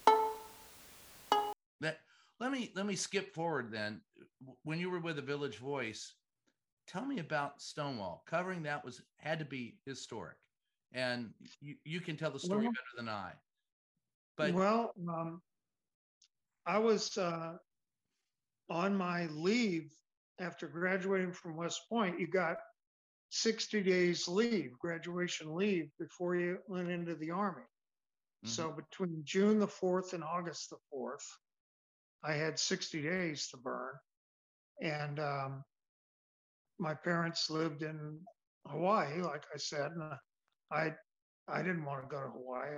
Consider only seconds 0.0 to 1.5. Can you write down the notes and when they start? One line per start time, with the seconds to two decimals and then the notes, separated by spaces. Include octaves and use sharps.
0.07 A4
1.32 G#4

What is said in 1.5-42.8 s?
That let me let me skip forward then. When you were with the Village Voice, tell me about Stonewall. Covering that was had to be historic, and you, you can tell the story well, better than I. But well, um, I was uh, on my leave after graduating from West Point, you got 60 days leave, graduation leave, before you went into the Army. Mm-hmm. So between June the 4th and August the 4th, I had 60 days to burn. And um, my parents lived in Hawaii, like I said. And I, I didn't want to go to Hawaii.